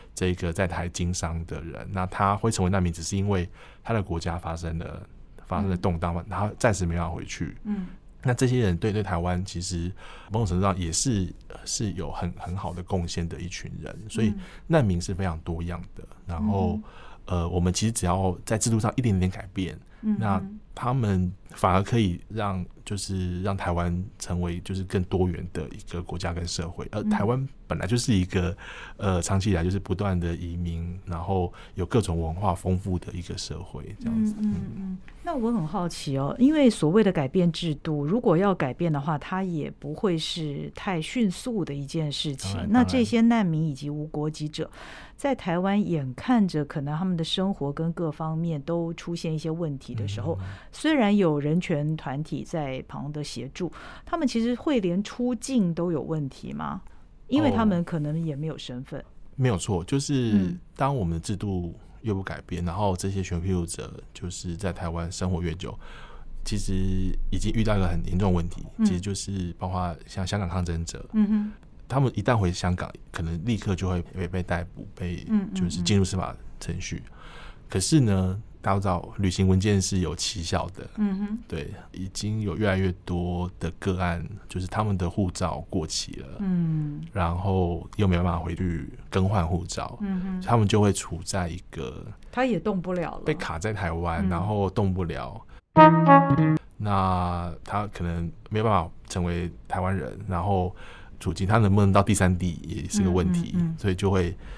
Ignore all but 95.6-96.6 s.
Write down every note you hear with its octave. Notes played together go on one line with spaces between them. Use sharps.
E3 D#4
C#4
C#3
D#3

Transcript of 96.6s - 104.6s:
那他可能没有办法成为台湾人，然后处境他能不能到第三地也是个问题，所以就会。